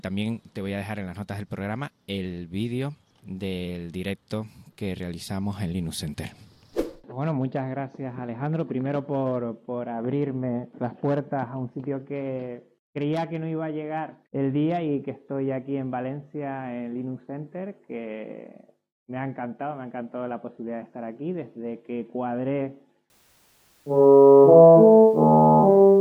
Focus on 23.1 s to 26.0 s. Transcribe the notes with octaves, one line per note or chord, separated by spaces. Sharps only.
C#3
E3
A3
D#2
G3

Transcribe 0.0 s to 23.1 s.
también te voy a dejar en las notas del programa el vídeo del directo que realizamos en Linux Center. Bueno, muchas gracias Alejandro, primero por, por abrirme las puertas a un sitio que creía que no iba a llegar el día y que estoy aquí en Valencia en Linux Center, que me ha encantado, me ha encantado la posibilidad de estar aquí desde que cuadré